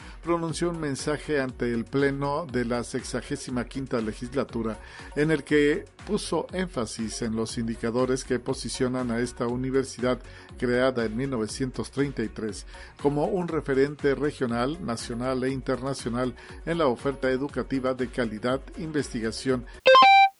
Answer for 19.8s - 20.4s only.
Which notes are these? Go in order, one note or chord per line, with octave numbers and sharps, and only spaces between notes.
C5
C6
G5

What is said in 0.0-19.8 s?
pronunció un mensaje ante el Pleno de la 65 legislatura en el que puso énfasis en los indicadores que posicionan a esta universidad creada en 1933 como un referente regional, nacional e internacional en la oferta educativa de calidad, investigación